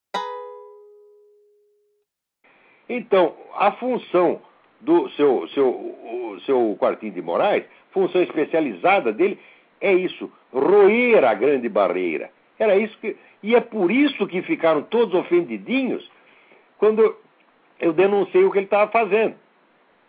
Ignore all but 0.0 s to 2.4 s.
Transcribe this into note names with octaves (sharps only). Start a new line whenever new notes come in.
G#4 B4 A#5 B5